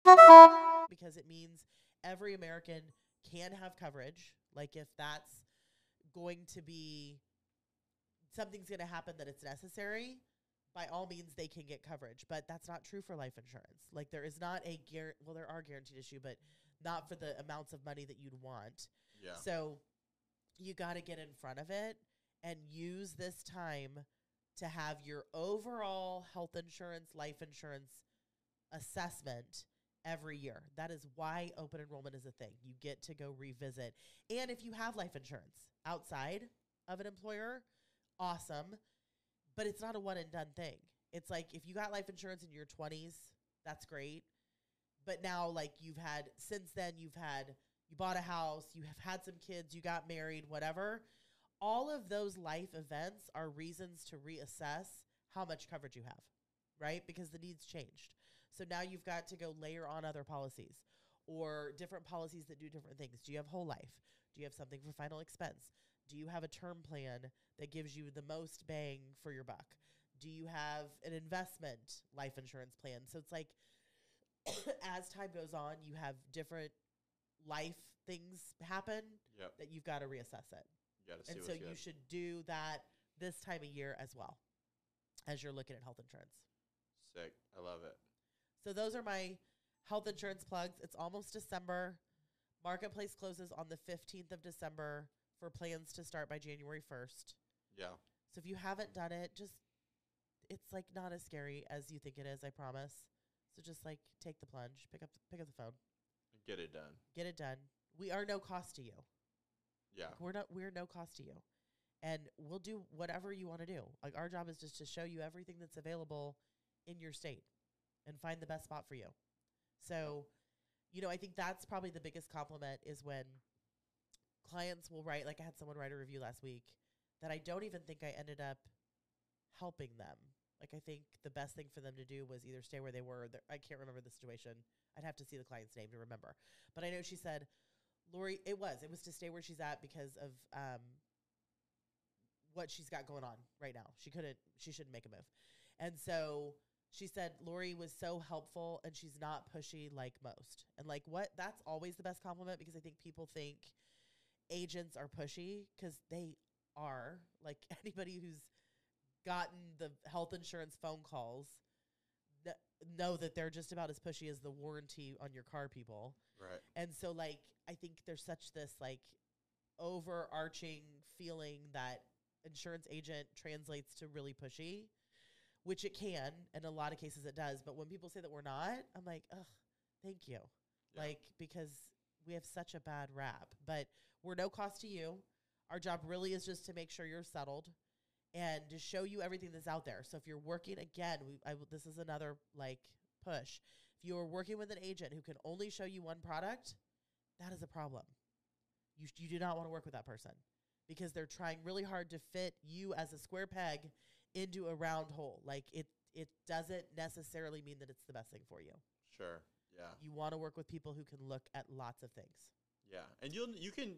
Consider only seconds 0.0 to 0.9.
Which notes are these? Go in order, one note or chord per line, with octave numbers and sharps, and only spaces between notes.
F#4
E5
E4